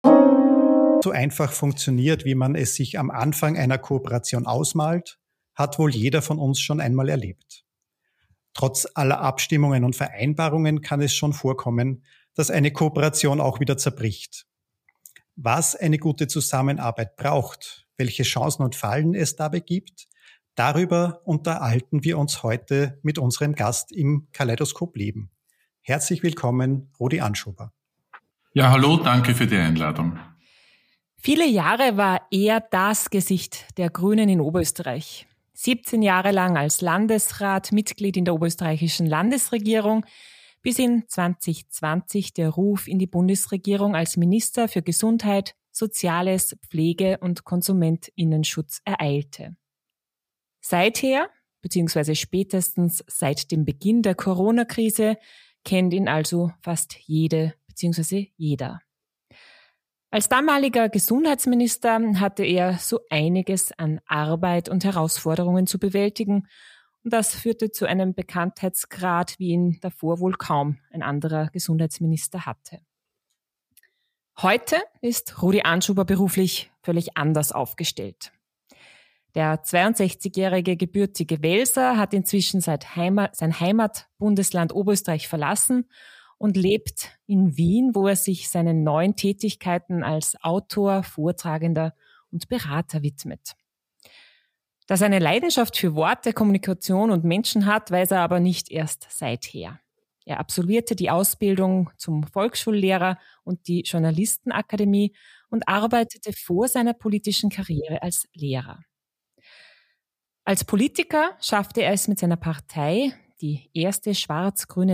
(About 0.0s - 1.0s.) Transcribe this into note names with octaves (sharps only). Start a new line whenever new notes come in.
C4 C#4 D#4 C#5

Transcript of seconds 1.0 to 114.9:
so einfach funktioniert, wie man es sich am Anfang einer Kooperation ausmalt, hat wohl jeder von uns schon einmal erlebt. Trotz aller Abstimmungen und Vereinbarungen kann es schon vorkommen, dass eine Kooperation auch wieder zerbricht. Was eine gute Zusammenarbeit braucht, welche Chancen und Fallen es dabei gibt, Darüber unterhalten wir uns heute mit unserem Gast im Kaleidoskop Leben. Herzlich willkommen, Rudi Anschuber. Ja, hallo, danke für die Einladung. Viele Jahre war er das Gesicht der Grünen in Oberösterreich. 17 Jahre lang als Landesrat, Mitglied in der oberösterreichischen Landesregierung, bis in 2020 der Ruf in die Bundesregierung als Minister für Gesundheit, Soziales, Pflege und Konsumentinnenschutz ereilte. Seither, beziehungsweise spätestens seit dem Beginn der Corona-Krise, kennt ihn also fast jede beziehungsweise jeder. Als damaliger Gesundheitsminister hatte er so einiges an Arbeit und Herausforderungen zu bewältigen und das führte zu einem Bekanntheitsgrad, wie ihn davor wohl kaum ein anderer Gesundheitsminister hatte. Heute ist Rudi Anschuber beruflich völlig anders aufgestellt. Der 62-jährige gebürtige Welser hat inzwischen Heimat, sein Heimatbundesland Oberösterreich verlassen und lebt in Wien, wo er sich seinen neuen Tätigkeiten als Autor, Vortragender und Berater widmet. Dass er eine Leidenschaft für Worte, Kommunikation und Menschen hat, weiß er aber nicht erst seither. Er absolvierte die Ausbildung zum Volksschullehrer und die Journalistenakademie und arbeitete vor seiner politischen Karriere als Lehrer. Als Politiker schaffte er es mit seiner Partei, die erste schwarz-grüne